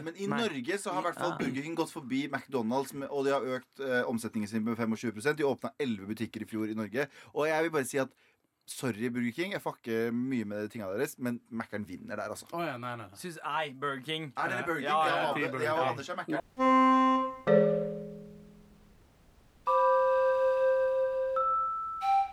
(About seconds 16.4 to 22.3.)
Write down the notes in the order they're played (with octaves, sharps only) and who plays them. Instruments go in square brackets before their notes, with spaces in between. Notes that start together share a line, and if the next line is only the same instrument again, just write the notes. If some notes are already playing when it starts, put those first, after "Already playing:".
[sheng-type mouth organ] C4
[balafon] E3 G#3 G#4 A4 C5 D5
[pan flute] C5 [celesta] B5 D6
[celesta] E6
[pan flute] G5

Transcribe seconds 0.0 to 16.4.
Men i Nei. Norge så har i hvert fall Ja. Burger King gått forbi McDonald's, med, og de har økt omsetningen sin med 25% De åpna 11 butikker i fjor i Norge. Og jeg vil bare si at sorry, Burger King, jeg fucker mye med tinga deres, men Mækkern vinner der, altså. Oh, ja, nei, nei. nei. Syns jeg Burger King. Er dere Burger King? Ja, ja, Jeg jeg og Anders er Mækkern.